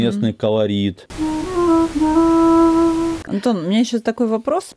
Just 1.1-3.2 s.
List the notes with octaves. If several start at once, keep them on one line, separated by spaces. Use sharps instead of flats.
D#4
F#4
F4
E4
D4
D#4
E4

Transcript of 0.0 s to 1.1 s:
местный колорит.